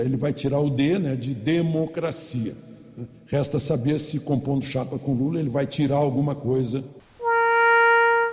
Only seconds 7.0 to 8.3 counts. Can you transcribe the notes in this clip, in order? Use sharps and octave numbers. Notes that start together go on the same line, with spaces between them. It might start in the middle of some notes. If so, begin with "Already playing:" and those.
A#4